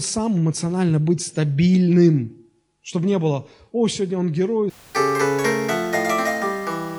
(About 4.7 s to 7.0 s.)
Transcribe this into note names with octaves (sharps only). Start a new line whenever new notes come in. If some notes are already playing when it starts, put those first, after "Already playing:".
C#3 G4 A4
C5
C#3 A4 B4
C#5
A3 A#4 C5
F3 E5 F#5
A2 D#5 F5
F5
D5 E5
C4
D#5 F5
G3
E3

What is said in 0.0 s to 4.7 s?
сам эмоционально быть стабильным, чтобы не было, о, сегодня он герой,